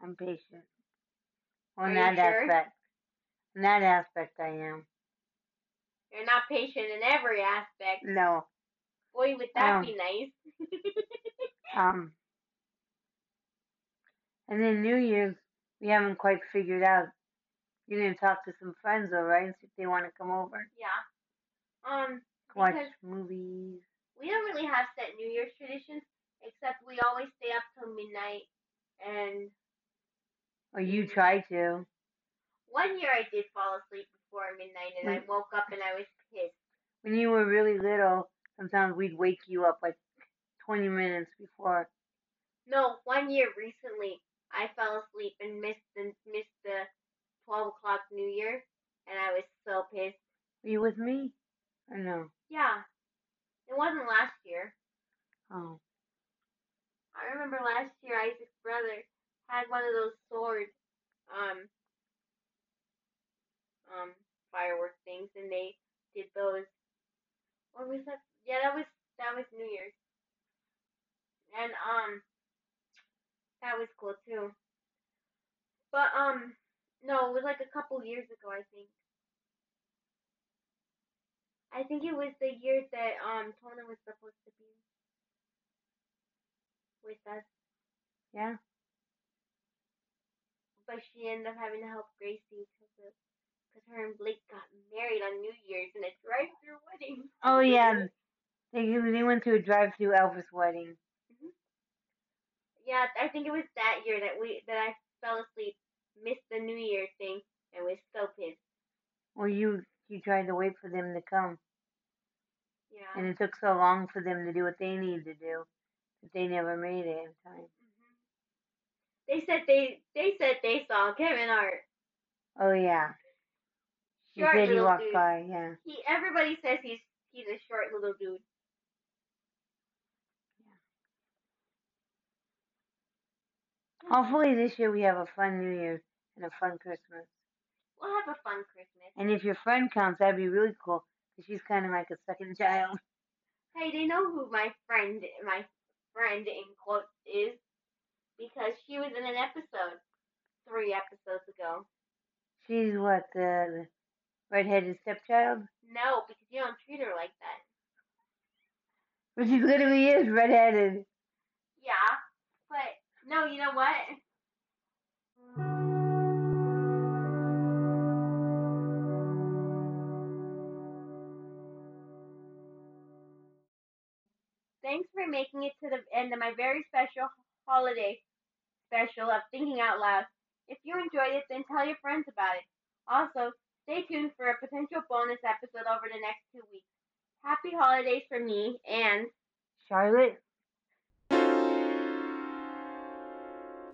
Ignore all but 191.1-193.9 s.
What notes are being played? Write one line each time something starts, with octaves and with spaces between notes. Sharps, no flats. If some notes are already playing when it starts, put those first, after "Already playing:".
C#4 D#4 F4 F#4 A4 C5